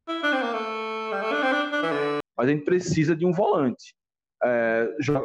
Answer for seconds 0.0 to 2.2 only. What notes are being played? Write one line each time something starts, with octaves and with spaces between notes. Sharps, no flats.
E4
D4
C4
A#3
A3
G3
A3
D4
C4
D4
D4
E3
D3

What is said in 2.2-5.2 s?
mas a gente precisa de um volante. É,